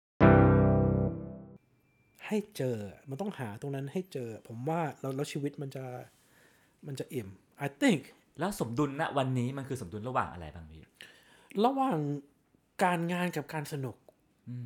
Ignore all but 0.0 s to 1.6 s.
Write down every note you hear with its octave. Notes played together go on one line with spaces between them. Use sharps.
C2 G2 E3 G3